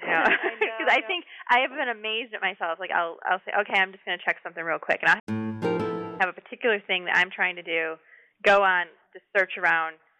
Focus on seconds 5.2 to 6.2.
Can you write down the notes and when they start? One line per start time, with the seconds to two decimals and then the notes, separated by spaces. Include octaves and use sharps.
5.28 A2
5.62 F3 D#4 G4 A#4
5.79 B3 E4 A4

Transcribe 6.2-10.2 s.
have a particular thing that I'm trying to do. Go on, just search around.